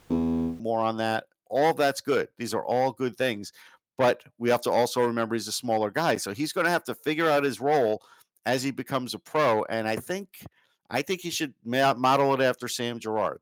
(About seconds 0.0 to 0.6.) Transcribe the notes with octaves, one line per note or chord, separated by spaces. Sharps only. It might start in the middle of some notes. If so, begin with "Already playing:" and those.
E2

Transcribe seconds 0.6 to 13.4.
more on that. All that's good. These are all good things. But we have to also remember he's a smaller guy. So he's going to have to figure out his role as he becomes a pro. And I think I think he should model it after Sam Girard.